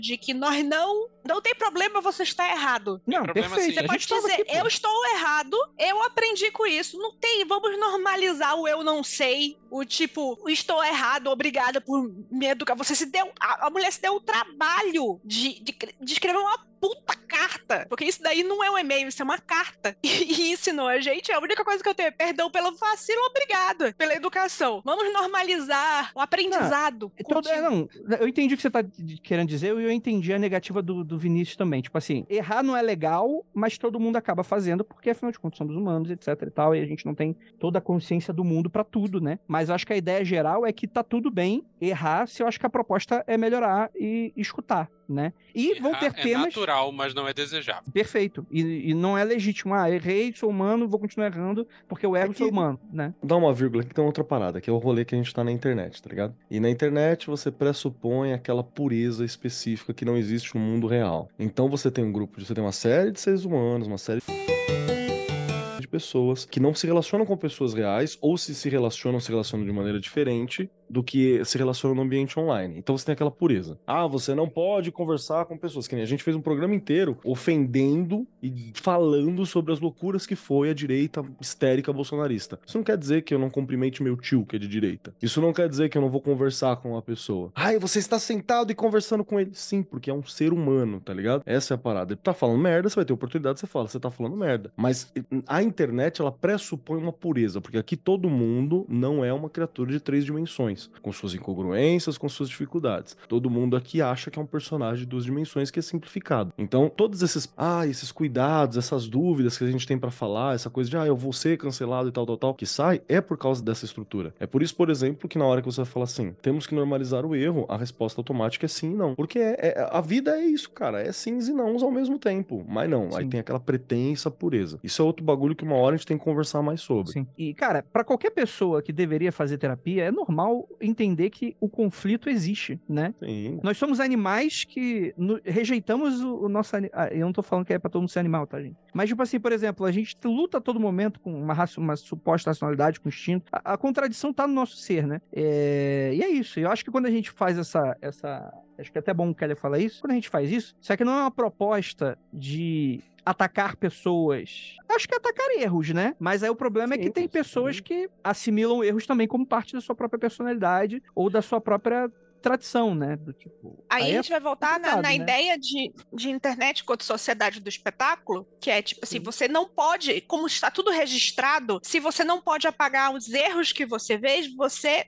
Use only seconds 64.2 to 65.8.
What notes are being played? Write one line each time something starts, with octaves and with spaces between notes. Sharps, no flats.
G4
B4
D3
B3
G4
D3
A3